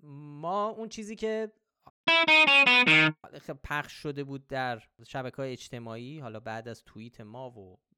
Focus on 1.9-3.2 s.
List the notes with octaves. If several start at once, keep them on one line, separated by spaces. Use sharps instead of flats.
E4
D#4
C#4
B3
D#3